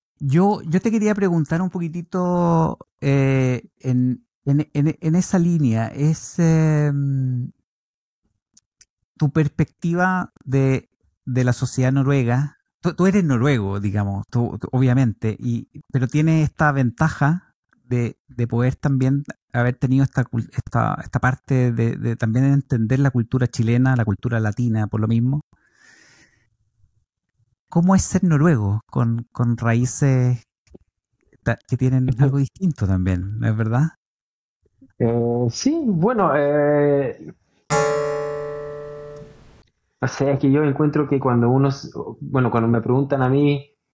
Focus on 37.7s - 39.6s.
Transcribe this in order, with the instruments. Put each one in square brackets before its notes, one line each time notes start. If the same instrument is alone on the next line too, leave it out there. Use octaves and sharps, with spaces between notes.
[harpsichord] D3 C#4